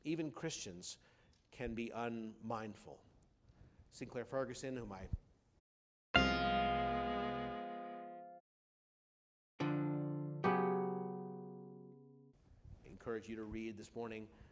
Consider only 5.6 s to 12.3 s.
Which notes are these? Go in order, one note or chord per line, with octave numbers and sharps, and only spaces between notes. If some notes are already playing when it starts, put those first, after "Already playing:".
C2 F3 G#3 B3 F5
D3 F3 D4
C#3 F#3 B3 G4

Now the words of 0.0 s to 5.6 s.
Even Christians can be unmindful. Sinclair Ferguson, whom I